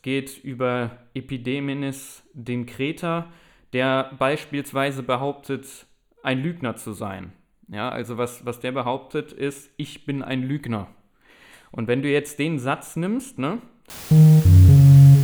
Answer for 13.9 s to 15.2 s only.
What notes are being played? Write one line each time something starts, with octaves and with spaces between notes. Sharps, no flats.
D#3
F#2
C#3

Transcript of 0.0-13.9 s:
geht über Epidemenes den Kreter, der beispielsweise behauptet, ein Lügner zu sein. Ja, also was, was der behauptet ist, ich bin ein Lügner. Und wenn du jetzt den Satz nimmst, ne,